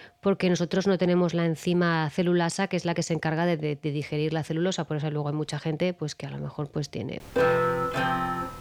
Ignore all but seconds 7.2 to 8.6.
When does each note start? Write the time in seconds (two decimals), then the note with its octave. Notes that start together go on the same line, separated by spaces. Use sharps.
7.36 C3 F3 C4 B4
7.94 C3 F3 C4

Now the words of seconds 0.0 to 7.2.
Porque nosotros no tenemos la enzima celulasa, que es la que se encarga de, digerir la celulosa, por eso luego hay mucha gente pues que a lo mejor pues tiene,